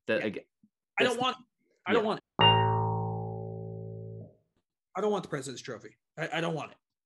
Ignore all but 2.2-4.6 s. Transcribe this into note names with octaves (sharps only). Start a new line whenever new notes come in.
A1 A#5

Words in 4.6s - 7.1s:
It. I don't want the President's Trophy. I, I, don't want it.